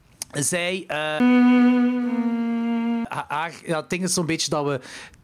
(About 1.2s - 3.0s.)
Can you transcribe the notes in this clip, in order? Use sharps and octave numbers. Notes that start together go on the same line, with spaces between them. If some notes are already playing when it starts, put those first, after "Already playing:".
Already playing: B3
A#3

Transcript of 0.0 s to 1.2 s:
Zij, eh,